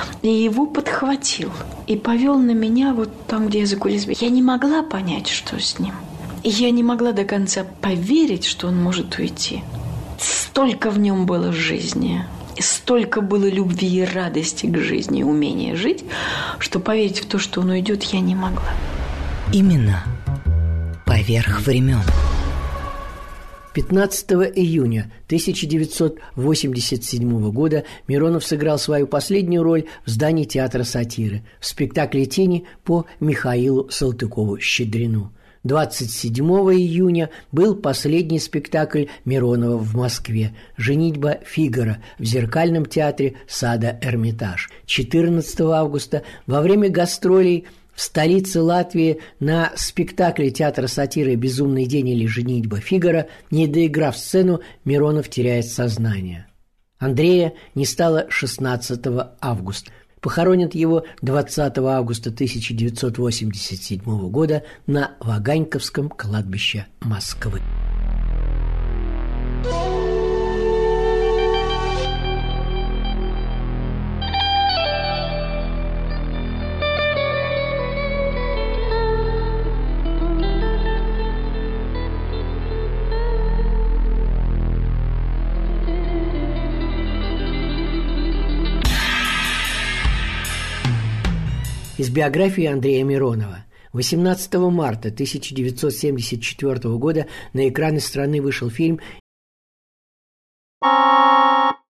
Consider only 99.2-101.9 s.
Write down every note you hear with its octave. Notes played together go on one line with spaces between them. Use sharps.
C4 C#4 A#5 C#6